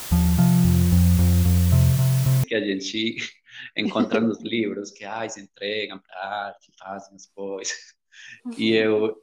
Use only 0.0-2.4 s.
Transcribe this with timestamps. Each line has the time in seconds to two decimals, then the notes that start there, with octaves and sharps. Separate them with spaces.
0.11 D#2 F3
0.38 C3 F3
0.65 F2
0.92 F2
1.19 F2
1.45 F2
1.72 C3
1.99 C3
2.26 C3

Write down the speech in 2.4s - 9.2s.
que a gente encontra nos livros, que ai, se entregam para arte, fazem as coisas. Uhum. E eu,